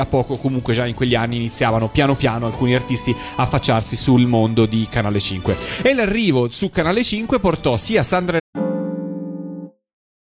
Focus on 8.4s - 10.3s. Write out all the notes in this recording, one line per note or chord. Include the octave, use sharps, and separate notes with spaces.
F3 G3 A3 C#4 D4